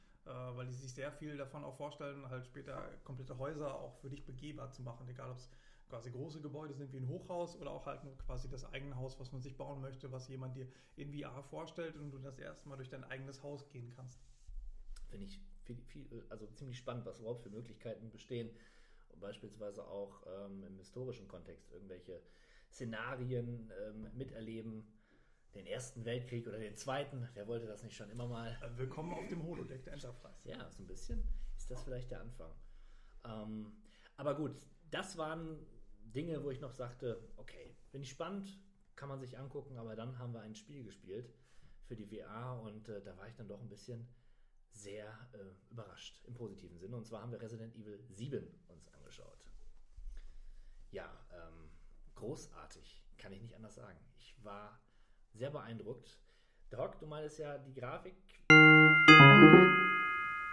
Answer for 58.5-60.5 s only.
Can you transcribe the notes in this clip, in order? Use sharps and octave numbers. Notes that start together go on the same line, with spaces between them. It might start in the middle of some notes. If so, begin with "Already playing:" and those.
Already playing: D#3 F6 C7 F7
D#3 D#6 G#6 C7 D#7 F#7
C#3
G#3
F3
D#3
F#3